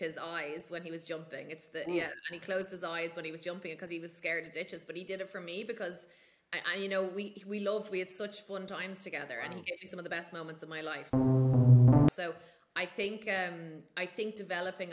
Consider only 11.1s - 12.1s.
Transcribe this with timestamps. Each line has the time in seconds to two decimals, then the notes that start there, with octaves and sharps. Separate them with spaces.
11.13 C3
11.54 B2
11.88 C3
11.93 D3